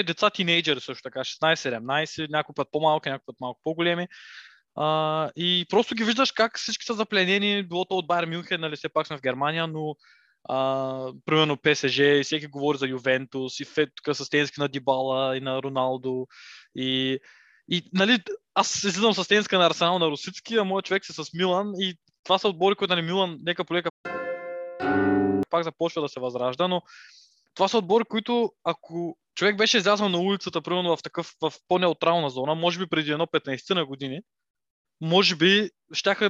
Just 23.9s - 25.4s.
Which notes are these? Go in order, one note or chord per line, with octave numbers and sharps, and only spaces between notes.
F4 C5
G2 C#3 F#4